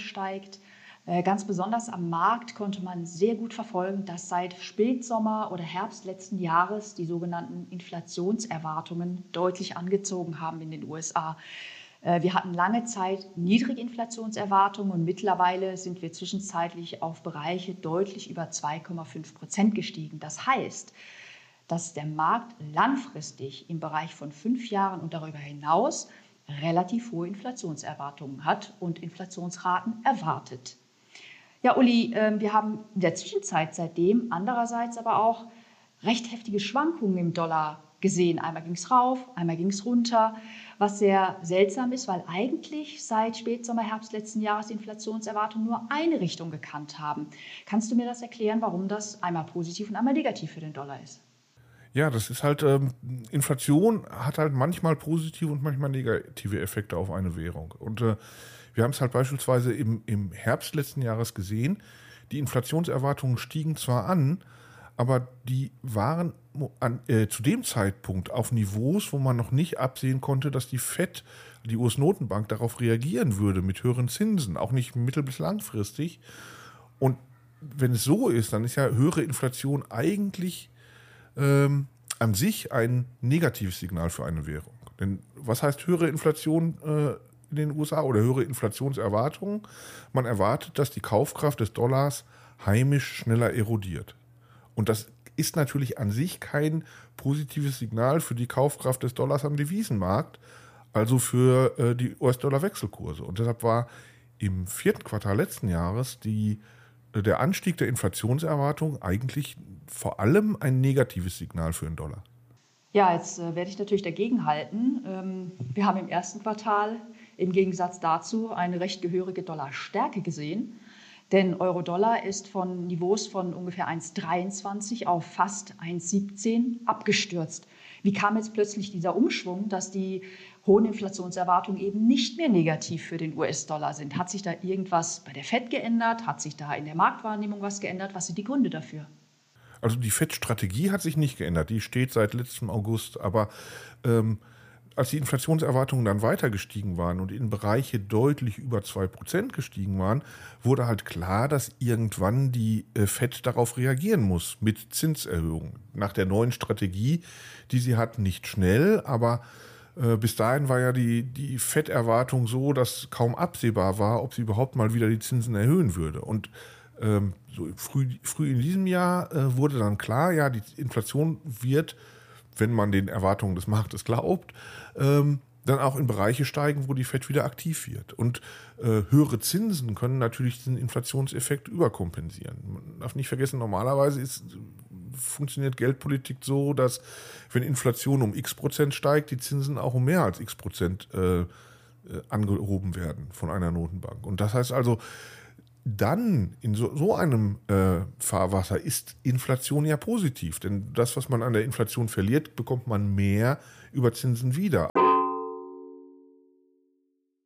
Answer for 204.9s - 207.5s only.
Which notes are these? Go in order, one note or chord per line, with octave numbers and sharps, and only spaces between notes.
C#4 F#4 A4 A#5